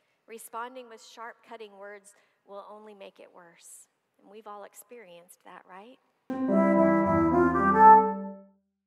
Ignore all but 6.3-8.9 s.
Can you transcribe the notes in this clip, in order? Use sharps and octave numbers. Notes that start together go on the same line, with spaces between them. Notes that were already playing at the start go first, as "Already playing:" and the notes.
Already playing: C4
G3 E4
E3 E4
E2 E4
C4 F4
G4
G3
A4